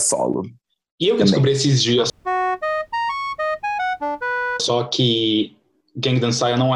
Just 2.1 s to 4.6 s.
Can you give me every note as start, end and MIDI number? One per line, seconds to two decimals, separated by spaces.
2.26 2.54 66
2.62 2.81 75
2.93 3.09 82
3.09 3.32 85
3.39 3.54 75
3.63 3.77 80
3.79 3.93 78
4.01 4.14 62
4.21 4.56 71